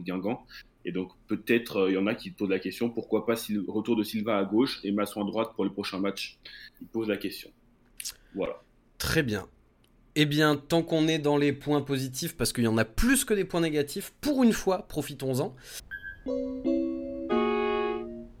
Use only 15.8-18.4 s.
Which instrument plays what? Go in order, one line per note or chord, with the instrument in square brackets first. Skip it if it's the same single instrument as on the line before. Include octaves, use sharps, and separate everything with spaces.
[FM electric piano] G6 G#6
C4 B4 C#5
C4 E4 C#5
[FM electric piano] A#3 F4 D#5 [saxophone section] F#4 G#4